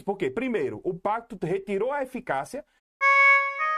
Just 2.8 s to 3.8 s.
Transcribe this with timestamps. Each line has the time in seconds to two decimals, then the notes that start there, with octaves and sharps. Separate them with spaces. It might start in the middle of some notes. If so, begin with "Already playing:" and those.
3.02 C#5
3.60 D#5